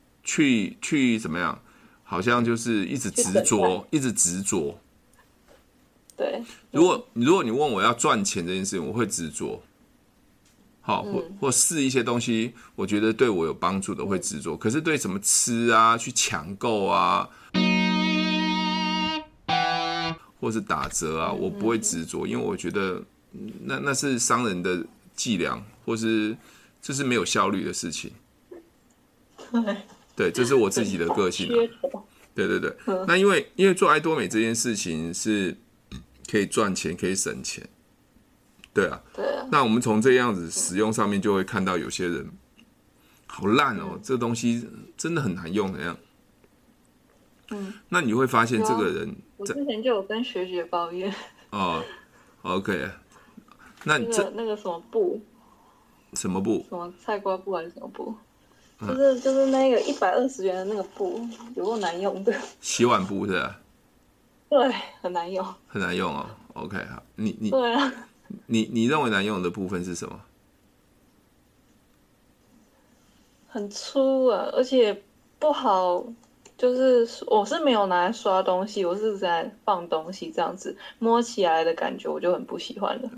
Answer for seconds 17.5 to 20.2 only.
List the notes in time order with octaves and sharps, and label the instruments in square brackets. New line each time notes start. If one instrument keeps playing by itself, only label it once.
[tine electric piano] F#3 A#3 [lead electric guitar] D#4
[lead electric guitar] E3 [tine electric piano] F#5 G5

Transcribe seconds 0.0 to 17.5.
去去怎么样，好像就是一直执着，一直执着。对，如果如果你问我要赚钱这件事情，我会执着。好，或或试一些东西，我觉得对我有帮助的会执着。可是对什么吃啊，去抢购啊。